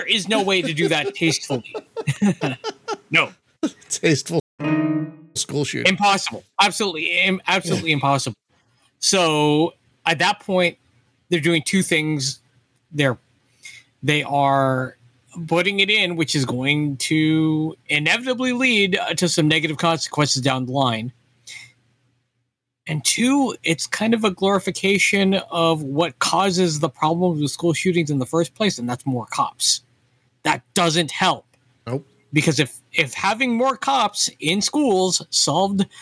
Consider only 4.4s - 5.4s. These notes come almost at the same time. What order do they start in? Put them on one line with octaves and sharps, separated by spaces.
D3 D#4 E3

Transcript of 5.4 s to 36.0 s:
school shooting? impossible. Absolutely, im- absolutely impossible. So at that point, they're doing two things. They're they are putting it in, which is going to inevitably lead to some negative consequences down the line. And two, it's kind of a glorification of what causes the problems with school shootings in the first place, and that's more cops. That doesn't help Nope. because if if having more cops in schools solved